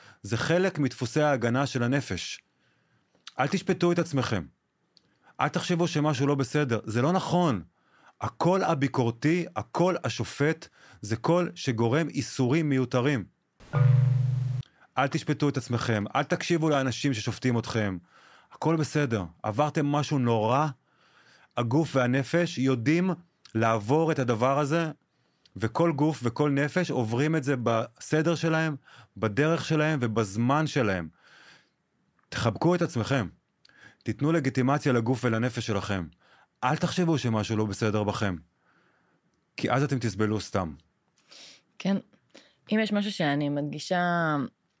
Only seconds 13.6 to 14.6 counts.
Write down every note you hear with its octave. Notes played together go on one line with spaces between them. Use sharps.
B2 D3